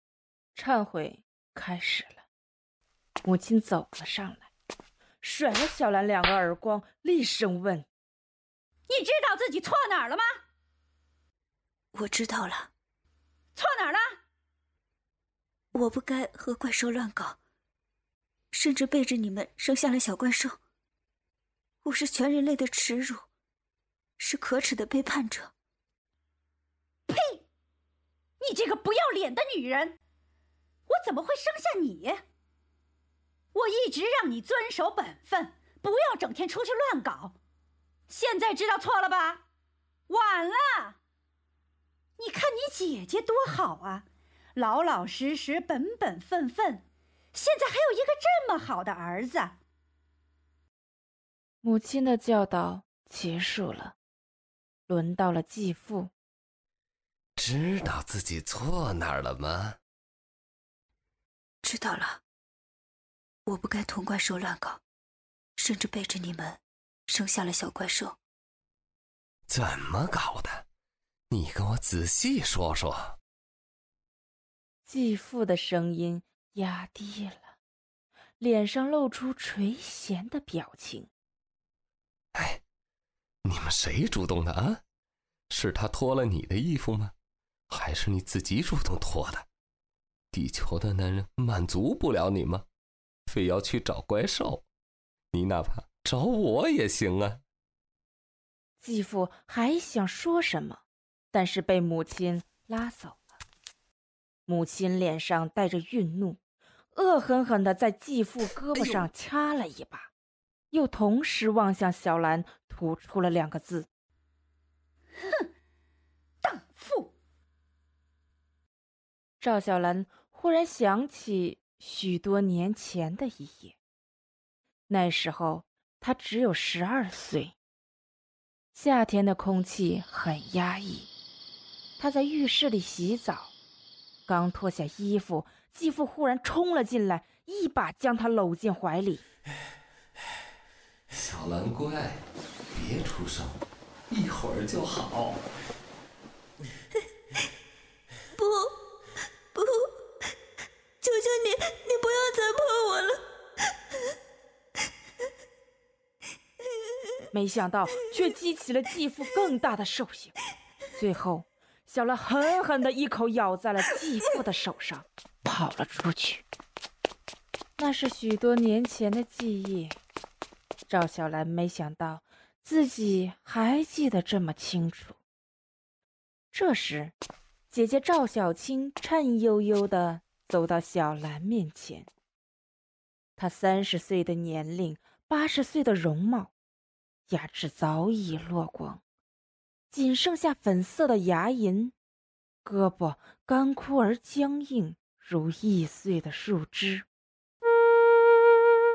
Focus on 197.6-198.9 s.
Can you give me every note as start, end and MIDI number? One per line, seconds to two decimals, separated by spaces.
197.65 198.92 70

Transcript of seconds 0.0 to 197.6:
忏悔开始了，母亲走了上来，甩了小兰两个耳光，厉声问：“你知道自己错哪儿了吗？”“我知道了。”“错哪儿了？”“我不该和怪兽乱搞，甚至背着你们生下了小怪兽。我是全人类的耻辱，是可耻的背叛者。”“呸！你这个不要脸的女人！”我怎么会生下你？我一直让你遵守本分，不要整天出去乱搞。现在知道错了吧？晚了。你看你姐姐多好啊，老老实实、本本分分，现在还有一个这么好的儿子。母亲的教导结束了，轮到了继父。知道自己错哪儿了吗？知道了，我不该同怪兽乱搞，甚至背着你们生下了小怪兽。怎么搞的？你跟我仔细说说。继父的声音压低了，脸上露出垂涎的表情。哎，你们谁主动的啊？是他脱了你的衣服吗？还是你自己主动脱的？地球的男人满足不了你吗？非要去找怪兽？你哪怕找我也行啊！继父还想说什么，但是被母亲拉走了。母亲脸上带着愠怒，恶狠狠地在继父胳膊上掐了一把，又同时望向小兰，吐出了两个字：“哼，荡妇。”赵小兰。忽然想起许多年前的一夜，那时候她只有十二岁。夏天的空气很压抑，她在浴室里洗澡，刚脱下衣服，继父忽然冲了进来，一把将她搂进怀里。小兰乖，别出声，一会儿就好。不，不，求求你，你不要再碰我了没想到，却激起了继父更大的兽性。最后，小兰狠狠的一口咬在了继父的手上，跑了出去。那是许多年前的记忆，赵小兰没想到自己还记得这么清楚。这时，姐姐赵小青颤悠悠地走到小兰面前。她三十岁的年龄，八十岁的容貌。牙齿早已落光，仅剩下粉色的牙龈，胳膊干枯而僵硬，如易碎的树枝。